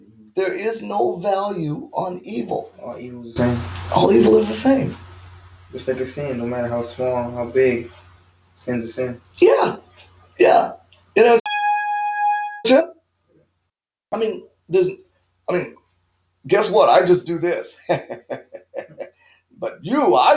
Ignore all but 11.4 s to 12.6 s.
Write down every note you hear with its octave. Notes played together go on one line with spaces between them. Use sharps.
G#5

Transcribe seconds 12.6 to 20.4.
a trip? I mean, there's. I mean, guess what? I just do this. but you, I